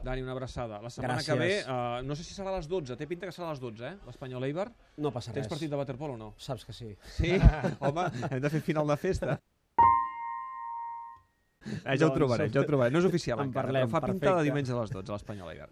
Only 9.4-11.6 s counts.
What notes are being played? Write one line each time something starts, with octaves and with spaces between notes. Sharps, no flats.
A#5 C6